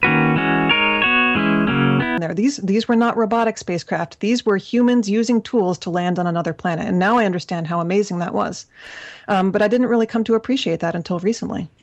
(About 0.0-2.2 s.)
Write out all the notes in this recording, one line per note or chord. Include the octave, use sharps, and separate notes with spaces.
D#3 A#3 C#4 F#4 B4
E3 G#3 C#4 F#4
G#3 D#4 A#4 C#5
B3 F#4 C#5
E3 G#3 C#4 E4
C#3 F#3 A#3 C#4
B3 E4